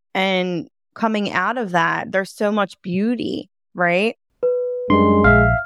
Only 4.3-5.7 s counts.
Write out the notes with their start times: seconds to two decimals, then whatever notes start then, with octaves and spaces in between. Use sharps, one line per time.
4.43 B4
4.90 F#2 G3 G#3 D4 C6
5.24 A#1 E5 F5 F6